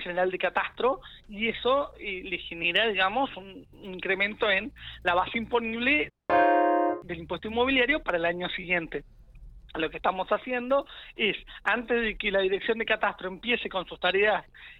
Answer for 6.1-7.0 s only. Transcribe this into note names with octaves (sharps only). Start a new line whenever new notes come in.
D#4 F4 G#4 C5 C#5